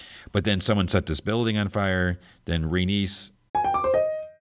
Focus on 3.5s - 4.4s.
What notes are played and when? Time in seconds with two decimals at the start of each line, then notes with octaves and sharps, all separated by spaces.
3.55 G#5
3.64 G5
3.74 D6
3.84 C5
3.94 D#5